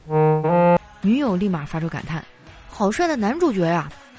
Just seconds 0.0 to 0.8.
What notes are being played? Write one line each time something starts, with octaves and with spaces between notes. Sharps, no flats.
D#3
D#3
F3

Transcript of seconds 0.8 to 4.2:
女友立马发出感叹：“好帅的男主角呀！”